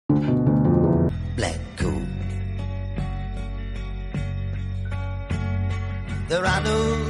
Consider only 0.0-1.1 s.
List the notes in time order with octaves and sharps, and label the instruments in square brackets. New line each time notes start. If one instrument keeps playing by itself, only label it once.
[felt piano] D2 D3
B2
D2 D3
F2 F3
E2 E3